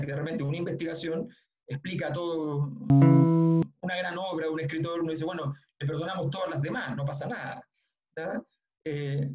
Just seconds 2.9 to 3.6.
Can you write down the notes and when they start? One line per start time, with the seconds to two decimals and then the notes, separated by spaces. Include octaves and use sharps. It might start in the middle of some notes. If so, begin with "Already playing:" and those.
Already playing: C#3
3.02 E3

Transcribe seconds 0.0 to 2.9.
que de repente una investigación explica todo,